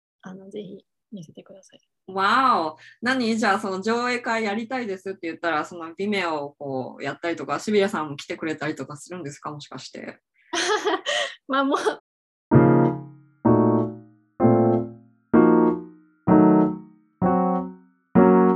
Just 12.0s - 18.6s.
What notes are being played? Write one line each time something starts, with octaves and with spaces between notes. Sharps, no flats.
C#3 F3 A#3 D#4
A#2 A3 D#4 F#4
A#2 A3 C4 F4
F3 A#3 D#4 F#4
D#3 F#3 A3 D#4
F#3 C4 F#4
F#3 A#3 C#4 F#4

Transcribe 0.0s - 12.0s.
あのぜひ見せてください。わお。何？じゃあその上映会やりたいですって言ったら、そのビメをこうやったりとか、シビラさんも来てくれたりとかするんですか？もしかして。まあも